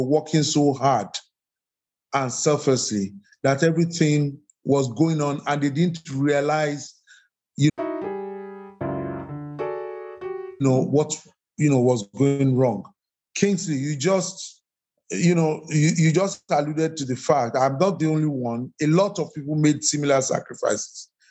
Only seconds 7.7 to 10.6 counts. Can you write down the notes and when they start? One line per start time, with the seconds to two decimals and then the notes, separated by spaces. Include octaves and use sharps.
7.78 D#4 E4 F#4
8.01 G3 G#4
8.81 C#2 F#2 C#3 E4 F4 D5
9.29 D3
9.59 F#4 G#4 A4 D5
10.21 F#4 G4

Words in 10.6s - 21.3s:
know, what, you know, was going wrong. Kingsley, you just, you know, you, you just alluded to the fact I'm not the only one. A lot of people made similar sacrifices